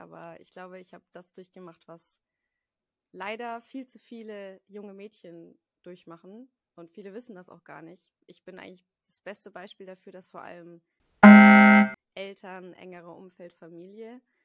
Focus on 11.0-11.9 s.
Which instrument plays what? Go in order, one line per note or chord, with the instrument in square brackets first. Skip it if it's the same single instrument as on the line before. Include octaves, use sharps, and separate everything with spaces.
[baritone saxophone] C3 [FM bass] G#3